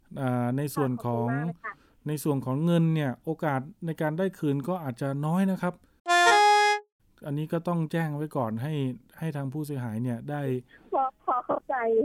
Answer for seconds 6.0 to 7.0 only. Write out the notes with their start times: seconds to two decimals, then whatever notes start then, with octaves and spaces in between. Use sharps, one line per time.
6.08 F4
6.26 A#4
6.31 G#4